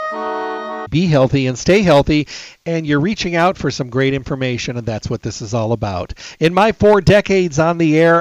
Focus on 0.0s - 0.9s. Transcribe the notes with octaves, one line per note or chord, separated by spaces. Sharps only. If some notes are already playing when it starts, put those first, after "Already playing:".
Already playing: D#5
A3 D#4 F#4
A3 D#4 F#4